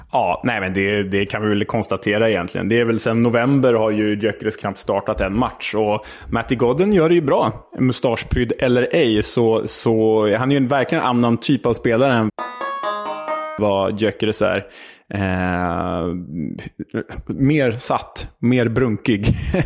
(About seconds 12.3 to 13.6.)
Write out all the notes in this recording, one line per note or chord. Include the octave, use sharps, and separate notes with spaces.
B3
C#5
G#3
D#3
D#4